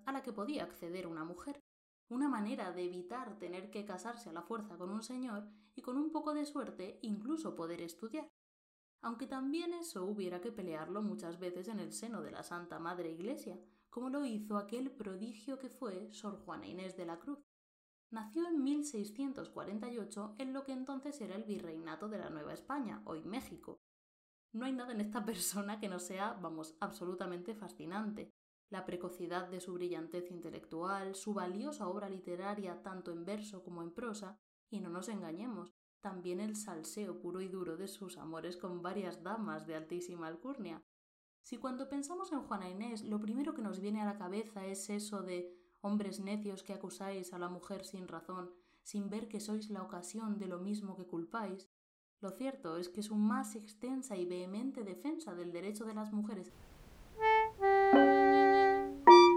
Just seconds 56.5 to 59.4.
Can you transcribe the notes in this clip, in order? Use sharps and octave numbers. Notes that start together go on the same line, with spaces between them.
A4
G4
C#4 C#5
F4 D6